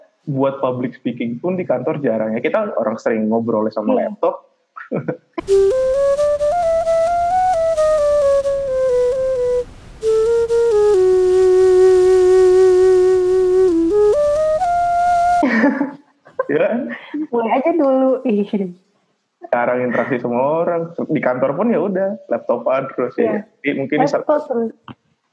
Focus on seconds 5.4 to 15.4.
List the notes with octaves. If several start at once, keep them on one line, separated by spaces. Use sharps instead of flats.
G4
C5
C#5
D5
D5
F5
E5
F5
E5
F5
F#5
E5
D#5
D5
C#5
C#5
C5
B4
C#5
C5
B4
A4
A#4
A#4
G#4
F#4
F4
E4
G#4
D5
D#5
F#5
F5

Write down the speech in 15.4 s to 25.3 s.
Ya mulai aja dulu. Ih sekarang interaksi sama orang. Di kantor pun ya udah laptopan terus ya. Iya. Jadi mungkin laptop terus.